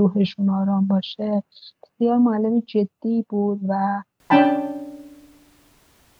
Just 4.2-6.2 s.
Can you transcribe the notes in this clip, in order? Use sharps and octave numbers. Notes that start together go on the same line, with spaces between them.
C#4 D4 G5 A5 B5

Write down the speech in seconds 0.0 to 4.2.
روحشون آرام باشه. بسیار معلم جدی بود و